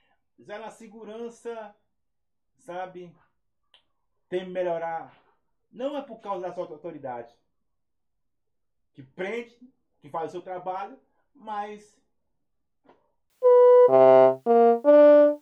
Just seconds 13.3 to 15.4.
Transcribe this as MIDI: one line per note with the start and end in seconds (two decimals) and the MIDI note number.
13.44 13.84 71
13.89 14.27 48
14.46 14.72 58
14.85 15.29 62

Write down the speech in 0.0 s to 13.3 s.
Já na segurança, sabe, tem que melhorar. Não é por causa da sua autoridade que prende, que faz o seu trabalho, mas